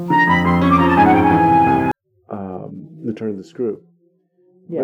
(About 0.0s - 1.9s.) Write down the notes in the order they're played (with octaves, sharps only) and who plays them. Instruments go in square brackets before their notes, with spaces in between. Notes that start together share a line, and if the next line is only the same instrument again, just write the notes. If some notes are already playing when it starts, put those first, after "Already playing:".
Already playing: [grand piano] F3
[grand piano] D3 [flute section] A#5
[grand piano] F2 [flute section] B5
[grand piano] F2 [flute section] C6
[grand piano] C#4 [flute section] C#6
[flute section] D6
[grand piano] F3 [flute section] A#5
[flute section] A5
[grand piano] G#2 [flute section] G#5
[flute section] F#5
[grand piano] G#2 [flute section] G5
[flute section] G#5
[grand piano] E3
C3
C2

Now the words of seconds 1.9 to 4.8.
um, The Turn of the Screw Yeah.